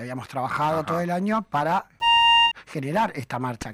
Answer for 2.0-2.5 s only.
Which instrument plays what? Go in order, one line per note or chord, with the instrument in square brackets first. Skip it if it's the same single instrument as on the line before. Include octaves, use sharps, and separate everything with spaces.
[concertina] A#5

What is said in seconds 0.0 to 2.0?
habíamos trabajado Ajá. todo el año para